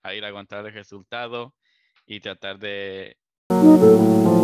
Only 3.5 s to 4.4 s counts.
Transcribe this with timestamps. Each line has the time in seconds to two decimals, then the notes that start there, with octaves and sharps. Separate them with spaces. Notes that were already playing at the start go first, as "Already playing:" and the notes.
Already playing: F#3 A#3
3.62 F#3 D#4
3.81 A2 A4
3.99 A2
4.25 F3